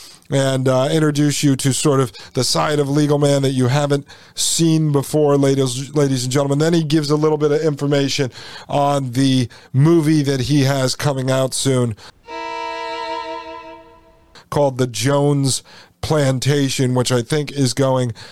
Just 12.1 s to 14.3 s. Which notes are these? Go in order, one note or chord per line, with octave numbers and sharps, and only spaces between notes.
E4 A#4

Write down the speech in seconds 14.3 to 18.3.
called The Jones Plantation, which I think is going